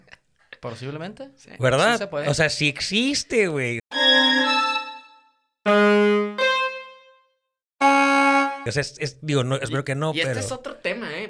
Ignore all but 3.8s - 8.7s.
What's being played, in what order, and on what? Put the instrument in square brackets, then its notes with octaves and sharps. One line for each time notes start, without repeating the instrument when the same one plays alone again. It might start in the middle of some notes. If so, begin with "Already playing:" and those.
[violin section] C4 D4 A#5 G#6 A#6
A5 E6
[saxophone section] G#3
C5
[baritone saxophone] C#4 [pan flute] G#5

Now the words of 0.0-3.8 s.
Posiblemente. ¿Verdad? O sea, sí existe, güey.